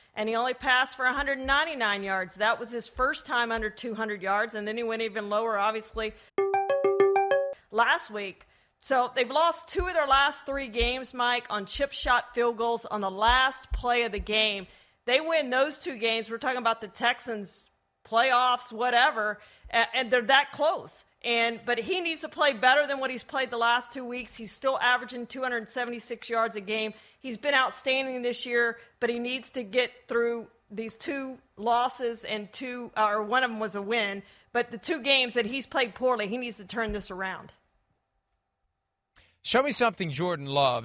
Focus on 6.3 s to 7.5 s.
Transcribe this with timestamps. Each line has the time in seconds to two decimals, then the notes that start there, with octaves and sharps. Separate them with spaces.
6.38 G4
6.54 G5
6.70 C#5
6.84 G4
7.00 G4
7.16 G5
7.31 C#5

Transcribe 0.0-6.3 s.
and he only passed for 199 yards. That was his first time under 200 yards, and then he went even lower, obviously,